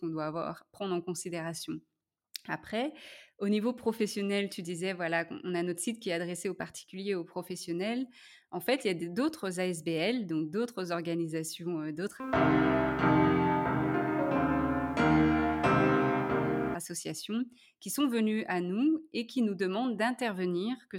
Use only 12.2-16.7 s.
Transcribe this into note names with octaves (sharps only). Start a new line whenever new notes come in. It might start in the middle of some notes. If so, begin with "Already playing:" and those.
Already playing: C4
C2 C3 D#3
F2 C3 D#3
C#2 C3 D#3
F4
D#4
C#4
D#2 C#3 C4
D#2 D#3 A#3
C#2 C3 D#3 C4
C2 C3 D#3 A#3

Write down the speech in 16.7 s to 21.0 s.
associations qui sont venues à nous et qui nous demandent d'intervenir, que